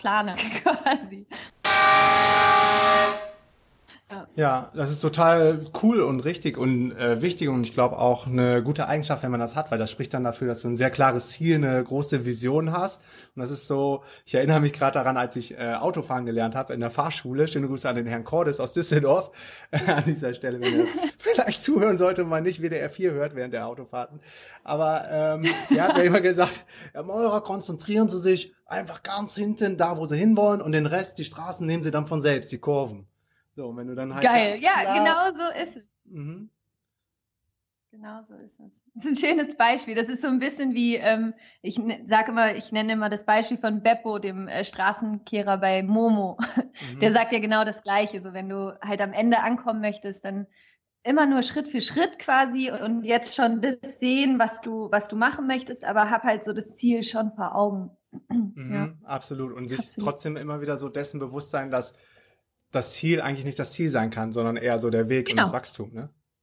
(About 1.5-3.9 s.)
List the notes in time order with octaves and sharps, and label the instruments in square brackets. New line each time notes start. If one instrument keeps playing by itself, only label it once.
[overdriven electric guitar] G#3 G4